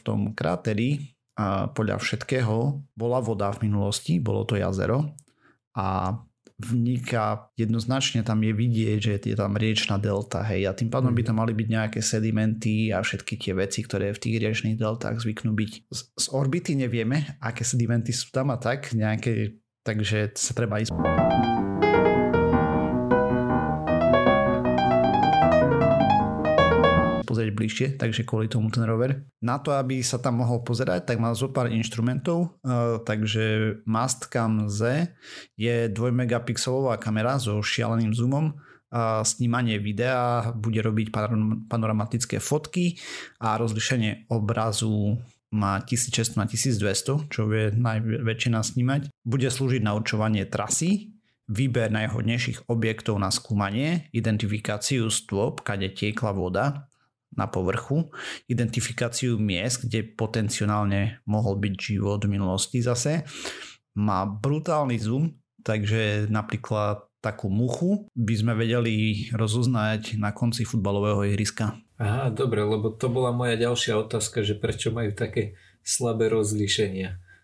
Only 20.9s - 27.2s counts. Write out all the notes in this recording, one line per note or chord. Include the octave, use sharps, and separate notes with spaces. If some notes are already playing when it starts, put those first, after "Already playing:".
Already playing: E1
D#2
C#5
A#1 E5
G5
A#2
G5
G2
E3
G#4
B1 A#4
G#4
B2
E1 A#4
D#2
B1
B2
C#2 B4
B2
D#2
D#3
E2 D#5
E5
B2
C#5
C#2 C#5
B2
B1 D#5
G5
B2
E5
G2 G5
G#5
D#3 G5
G5
E2 E5
D#5
C#3 B4
A#4
G#1 E5
E5
G#2 G5
G#5
D#2
D#3
D#5
E1 C#5
A#4
D#2
C#5
A#1